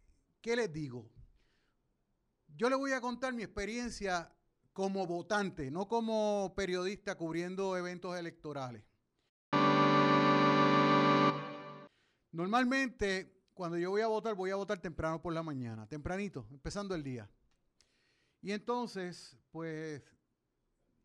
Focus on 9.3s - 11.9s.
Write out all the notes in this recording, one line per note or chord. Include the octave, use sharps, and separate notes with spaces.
D3 G3 A3 B3 C#4 D4